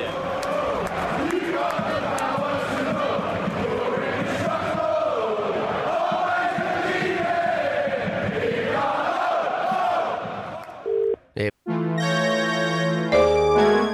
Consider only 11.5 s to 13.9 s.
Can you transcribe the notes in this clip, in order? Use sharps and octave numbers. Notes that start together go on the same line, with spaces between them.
E3 A3 F4
C#5 G6 A#6
D#2 G#4 C5 D5 D6
G#3 A3 B3 F#4 A#4 G#6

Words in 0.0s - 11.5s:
Yeah. Here